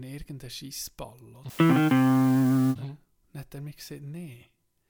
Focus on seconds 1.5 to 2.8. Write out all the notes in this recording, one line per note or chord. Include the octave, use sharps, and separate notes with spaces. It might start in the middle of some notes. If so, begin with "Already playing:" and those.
E3
C3
D#3
C3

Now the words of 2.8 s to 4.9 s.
Mhm. Dann hat er mir gesagt, nee,